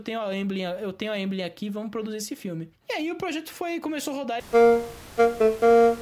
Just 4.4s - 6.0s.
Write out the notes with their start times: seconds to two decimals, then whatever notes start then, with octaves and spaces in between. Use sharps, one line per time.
4.54 A#3
5.18 A#3
5.40 A3
5.62 A#3